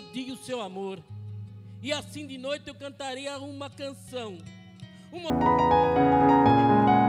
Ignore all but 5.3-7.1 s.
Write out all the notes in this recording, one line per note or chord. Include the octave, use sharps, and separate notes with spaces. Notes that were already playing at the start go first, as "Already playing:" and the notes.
Already playing: E2 C#3 E3 B3 F#5
A#5
B3 B5
A#5
B3 G#5
G#5
C#3 F#5
G#5
C#3
A#5
A#2 G#5
G#3
F#5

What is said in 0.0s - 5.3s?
o dia o seu amor, e assim de noite eu cantarei uma canção, uma